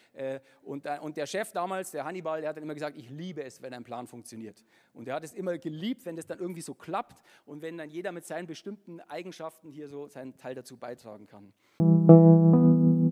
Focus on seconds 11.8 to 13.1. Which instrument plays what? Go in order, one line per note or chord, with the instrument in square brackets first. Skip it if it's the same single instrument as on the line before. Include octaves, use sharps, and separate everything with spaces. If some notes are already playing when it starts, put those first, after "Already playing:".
Already playing: [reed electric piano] E3 G3
E3
B3